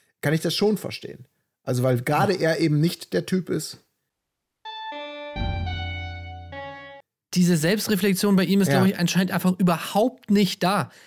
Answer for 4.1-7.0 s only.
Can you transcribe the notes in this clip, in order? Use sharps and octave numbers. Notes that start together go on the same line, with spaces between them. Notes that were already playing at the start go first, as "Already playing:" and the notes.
A5
D4
F2 D3 G5
F#5
C#4